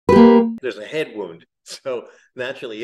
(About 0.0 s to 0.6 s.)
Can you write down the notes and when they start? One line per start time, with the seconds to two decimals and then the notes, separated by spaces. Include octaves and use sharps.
0.09 B4
0.12 G4
0.16 A#3